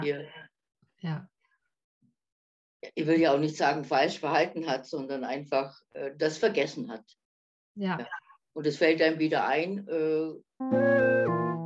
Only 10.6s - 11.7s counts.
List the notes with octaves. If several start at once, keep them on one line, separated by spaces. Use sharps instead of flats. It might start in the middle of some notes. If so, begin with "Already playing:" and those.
Already playing: C4
A#2 C5
C#5
A#3 C5
E3 F4